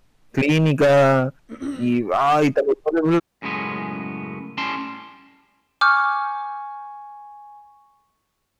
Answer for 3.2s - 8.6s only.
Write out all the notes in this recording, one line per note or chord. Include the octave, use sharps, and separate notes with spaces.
F#2 A2 C#3 G#3 B3
A2 G3 C#4 A5 C6
G#5 C#6 D6 F6 G6